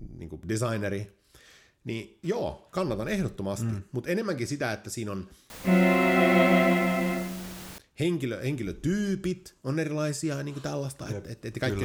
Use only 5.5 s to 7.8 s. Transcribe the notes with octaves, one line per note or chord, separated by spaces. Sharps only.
F#3 C4 F4 E5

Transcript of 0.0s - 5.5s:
niin kuin designeri. Niin joo, kannatan ehdottomasti, hmm. mutta enemmänkin sitä, että siinä on